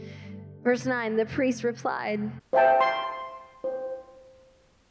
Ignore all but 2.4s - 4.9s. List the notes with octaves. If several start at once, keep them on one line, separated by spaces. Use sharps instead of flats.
C5 E5 G5 A5
C6
C5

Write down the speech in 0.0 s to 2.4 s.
Verse 9 the priest replied,